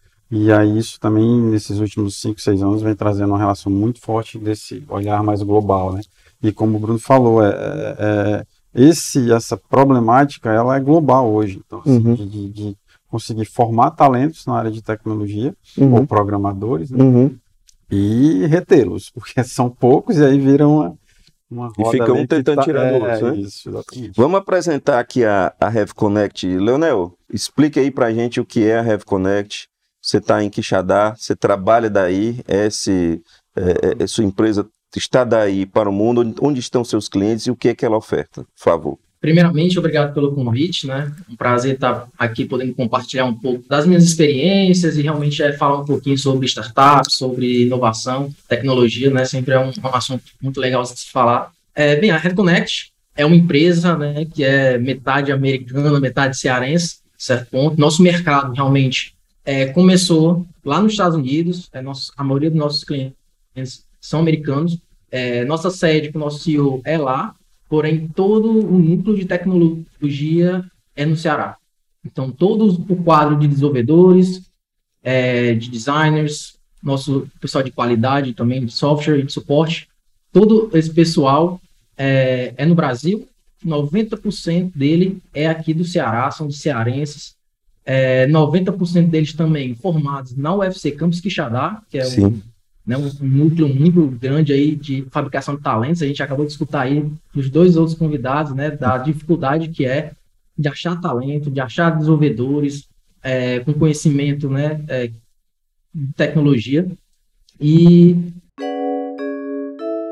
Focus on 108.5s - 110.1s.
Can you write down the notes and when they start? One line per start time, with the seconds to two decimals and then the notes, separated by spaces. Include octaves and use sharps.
108.58 C#4 G#4 B4 D5 F#5
109.18 C#4 G#4 D5
109.79 E4 A4 E5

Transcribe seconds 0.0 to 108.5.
e aí isso também, nesses últimos 5, 6 anos, vem trazendo uma relação muito forte desse olhar mais global, né? E como o Bruno falou, é, é- é- esse, essa problemática, ela é global hoje. Então, assim, Uhum. de, de- de conseguir formar talentos na área de tecnologia, Uhum. ou programadores, né? Uhum. e retê-los, porque são poucos e aí viram uma, uma E roda fica um tentando tirar do é, outro, né? Isso, exatamente. Vamos apresentar aqui a, a Rev Connect. Leonel, explique aí pra gente o que é a Rev Connect. Você está em Quixadá, você trabalha daí, esse, é, é, sua empresa está daí para o mundo. Onde- estão seus clientes e o que é que ela oferta? Por favor. Primeiramente, obrigado pelo convite, né? Um prazer estar aqui podendo compartilhar um pouco das minhas experiências e realmente é, falar um pouquinho sobre startups, sobre inovação, tecnologia, né? Sempre é um, um assunto muito legal de se falar. É, bem, a RedConnect é uma empresa, né, que é metade americana, metade cearense, certo ponto. Nosso mercado realmente é, começou lá nos Estados Unidos, é, nosso, a maioria dos nossos clientes são americanos. É, nossa sede com o nosso CEO é lá, porém todo o núcleo de tecnologia é no Ceará. Então, todo o quadro de desenvolvedores, é, de designers, nosso pessoal de qualidade também, de software e de suporte, todo esse pessoal é, é no Brasil. 90% dele é aqui do Ceará, são de cearenses. É, 90% deles também formados na UFC Campus Quixadá, que é um. Né, um, núcleo muito grande aí de fabricação de talentos. A gente acabou de escutar aí dos dois outros convidados, né, da dificuldade que é de achar talento, de achar desenvolvedores é, com conhecimento, né, é, de tecnologia. E